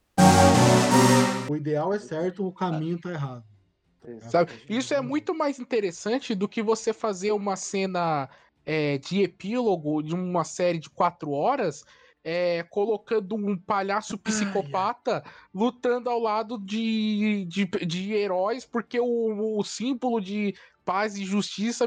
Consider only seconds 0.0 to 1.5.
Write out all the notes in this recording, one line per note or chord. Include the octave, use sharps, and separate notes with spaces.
F#2 D#3 F#3 A#3 C#4 G5
B2 F#3 A3 D4
B2 G3 C4 A#5